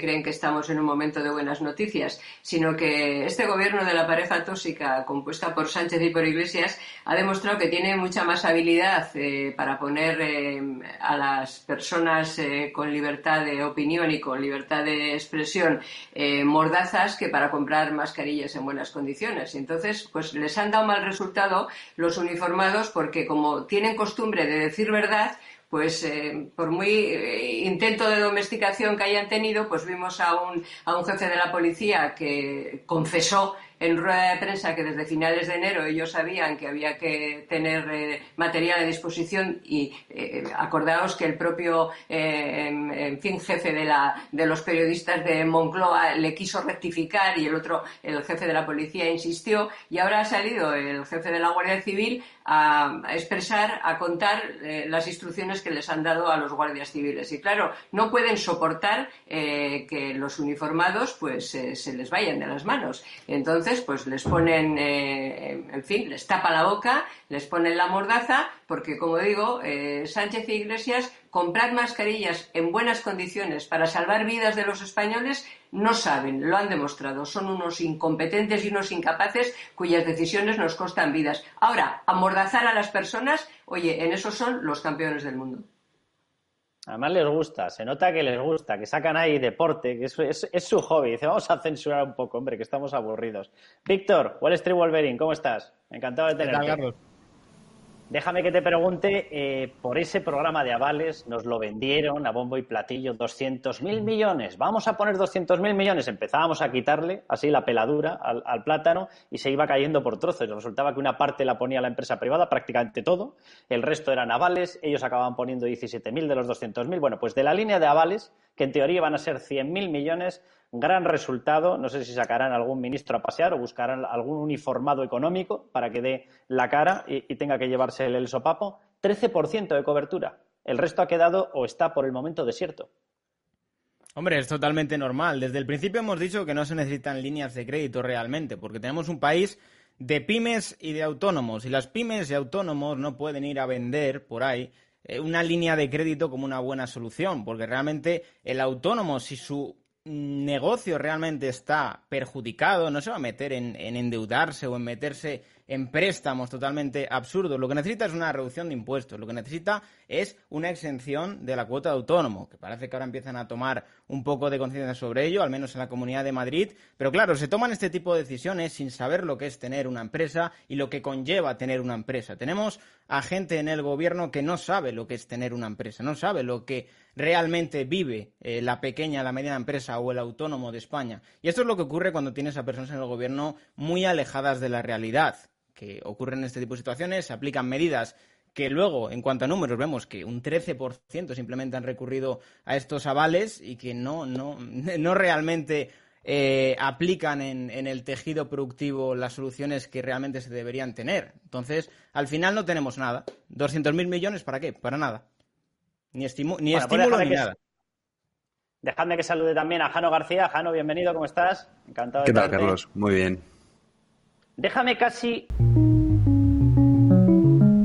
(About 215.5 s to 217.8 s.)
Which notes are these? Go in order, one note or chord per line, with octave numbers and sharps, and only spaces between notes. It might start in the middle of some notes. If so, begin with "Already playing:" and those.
Already playing: A#1
A#2
D#4
G#1
G#2
C#4
C#2
B2
C#4
A#2
F#3
E4
C#3
G#3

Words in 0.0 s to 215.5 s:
creen que estamos en un momento de buenas noticias, sino que este gobierno de la pareja tóxica compuesta por Sánchez y por Iglesias ha demostrado que tiene mucha más habilidad eh, para poner eh, a las personas con libertad de opinión y con libertad de expresión mordazas que para comprar mascarillas en buenas condiciones. Entonces, pues les han dado mal resultado los uniformados porque como tienen costumbre de decir verdad, pues eh, por muy eh, intento de domesticación que hayan tenido, pues vimos a un, a un jefe de la policía que confesó en rueda de prensa que desde finales de enero ellos sabían que había que tener eh, material a disposición y eh, acordaos que el propio, eh, en, fin, jefe de, la, de los periodistas de Moncloa le quiso rectificar y el otro, el jefe de la policía, insistió y ahora ha salido el jefe de la Guardia Civil a, expresar, a contar las instrucciones que les han dado a los guardias civiles. Y claro, no pueden soportar que los uniformados pues se les vayan de las manos. Entonces, pues les ponen, eh, en fin, les tapa la boca, les ponen la mordaza, porque como digo, eh, Sánchez e Iglesias, comprar mascarillas en buenas condiciones para salvar vidas de los españoles, no saben, lo han demostrado. Son unos incompetentes y unos incapaces cuyas decisiones nos costan vidas. Ahora, amordazar a las personas, oye, en eso son los campeones del mundo. Además les gusta, se nota que les gusta, que sacan ahí deporte, que es, es, su hobby. Dice, vamos a censurar un poco, hombre, que estamos aburridos. Víctor, Wall Street Wolverine, ¿cómo estás? Encantado de tenerte. Déjame que te pregunte, eh, por ese programa de avales nos lo vendieron a bombo y platillo 200.000 millones. Vamos a poner 200.000 millones. Empezábamos a quitarle así la peladura al, plátano y se iba cayendo por trozos. Resultaba que una parte la ponía la empresa privada, prácticamente todo. El resto eran avales. Ellos acababan poniendo 17.000 de los 200.000. Bueno, pues de la línea de avales, que en teoría van a ser 100.000 millones, Gran resultado. No sé si sacarán algún ministro a pasear o buscarán algún uniformado económico para que dé la cara y, tenga que llevarse el, el sopapo. 13% de cobertura. El resto ha quedado o está por el momento desierto. Hombre, es totalmente normal. Desde el principio hemos dicho que no se necesitan líneas de crédito realmente, porque tenemos un país de pymes y de autónomos, y las pymes y autónomos no pueden ir a vender por ahí una línea de crédito como una buena solución, porque realmente el autónomo, si su negocio realmente está perjudicado, no se va a meter en, en endeudarse o en meterse en préstamos totalmente absurdos. Lo que necesita es una reducción de impuestos, lo que necesita es una exención de la cuota de autónomo, que parece que ahora empiezan a tomar un poco de conciencia sobre ello, al menos en la Comunidad de Madrid. Pero claro, se toman este tipo de decisiones sin saber lo que es tener una empresa y lo que conlleva tener una empresa. Tenemos a gente en el gobierno que no sabe lo que es tener una empresa, no sabe lo que realmente vive eh, la pequeña, la mediana empresa o el autónomo de España. Y esto es lo que ocurre cuando tienes a personas en el gobierno muy alejadas de la realidad que ocurren este tipo de situaciones, se aplican medidas que luego, en cuanto a números, vemos que un 13% simplemente han recurrido a estos avales y que no, no, no realmente eh, aplican en, en, el tejido productivo las soluciones que realmente se deberían tener. Entonces, al final no tenemos nada. ¿200.000 millones para qué? Para nada. Ni, estimu ni pues estímulo ni nada. Dejadme que salude también a Jano García. Jano, bienvenido, ¿cómo estás? Encantado de ¿Qué tal, Carlos? Muy bien. Déjame casi,